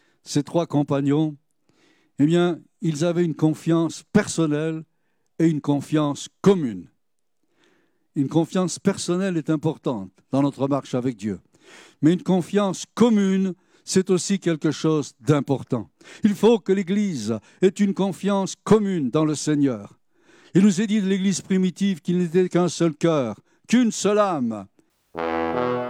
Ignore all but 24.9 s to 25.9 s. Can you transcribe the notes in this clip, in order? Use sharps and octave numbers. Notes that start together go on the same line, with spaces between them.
E2
B2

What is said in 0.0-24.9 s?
ces trois compagnons. Eh bien, ils avaient une confiance personnelle et une confiance commune. Une confiance personnelle est importante dans notre marche avec Dieu. Mais une confiance commune, c'est aussi quelque chose d'important. Il faut que l'Église ait une confiance commune dans le Seigneur. Il nous est dit de l'Église primitive qu'il n'était qu'un seul cœur, qu'une seule âme.